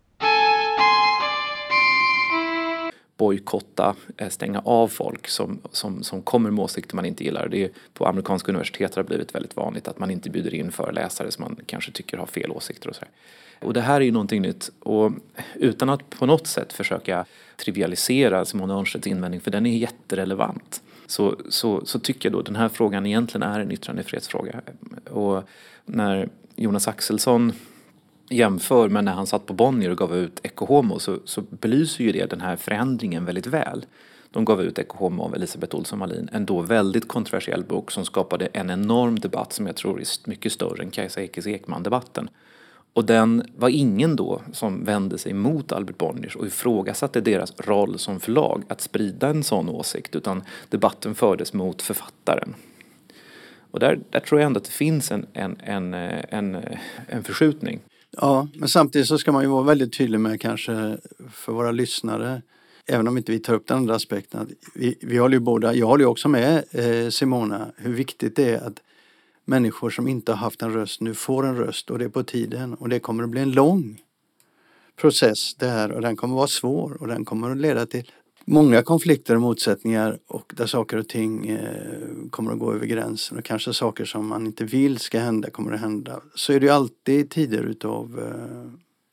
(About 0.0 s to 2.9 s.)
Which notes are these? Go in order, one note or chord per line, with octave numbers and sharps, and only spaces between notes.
A4 G#5
G#5 C6
D5
C6 D7
E4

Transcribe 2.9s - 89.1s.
bojkotta, eh, stänga av folk som, som, som kommer med åsikter man inte gillar. Det är, på amerikanska universitet har det blivit väldigt vanligt att man inte bjuder in föreläsare som man kanske tycker har fel åsikter och sådär. Och det här är ju någonting nytt och utan att på något sätt försöka trivialisera Simone Örnstedts invändning för den är jätterelevant så, så, så tycker jag då den här frågan egentligen är en yttrandefrihetsfråga. Och när Jonas Axelsson jämför med när han satt på Bonnier och gav ut Ecce Homo så, så belyser ju det den här förändringen väldigt väl. De gav ut Ecce Homo av Elisabeth Olsson Wallin, en då väldigt kontroversiell bok som skapade en enorm debatt som jag tror är mycket större än Kajsa Ekis Ekman-debatten. Och den var ingen då som vände sig mot Albert Bonniers och ifrågasatte deras roll som förlag att sprida en sån åsikt utan debatten fördes mot författaren. Och där, där tror jag ändå att det finns en, en, en, eh, en, eh, en förskjutning. Ja, men samtidigt så ska man ju vara väldigt tydlig med kanske för våra lyssnare, även om inte vi tar upp den andra aspekten. Att vi, vi håller ju båda, jag håller ju också med eh, Simona hur viktigt det är att människor som inte har haft en röst nu får en röst och det är på tiden och det kommer att bli en lång process det här och den kommer att vara svår och den kommer att leda till många konflikter och motsättningar och där saker och ting eh, kommer att gå över gränsen och kanske saker som man inte vill ska hända kommer att hända. Så är det ju alltid tider utav eh,